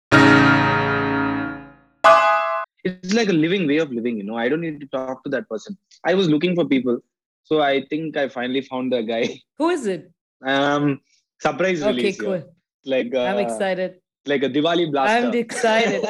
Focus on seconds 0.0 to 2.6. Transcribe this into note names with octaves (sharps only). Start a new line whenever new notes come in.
A1 C#3 D#4 F6 A#6
E5 G#5 C6 D6 D#6 F#6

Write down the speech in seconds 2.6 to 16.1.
it's like a living way of living you know i don't need to talk to that person i was looking for people so i think i finally found the guy Who is it? um surprise Okay, release cool. yeah. like uh, I'm excited. like a diwali blaster I'm excited.